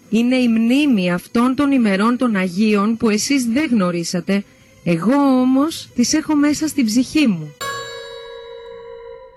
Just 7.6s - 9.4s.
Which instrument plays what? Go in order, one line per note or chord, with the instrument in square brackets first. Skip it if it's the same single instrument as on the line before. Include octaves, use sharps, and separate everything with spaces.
[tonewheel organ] A#4 C5 B5 [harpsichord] C#5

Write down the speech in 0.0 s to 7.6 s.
Είναι η μνήμη αυτών των ημερών των Αγίων που εσείς δεν γνωρίσατε. Εγώ όμως τις έχω μέσα στην ψυχή μου.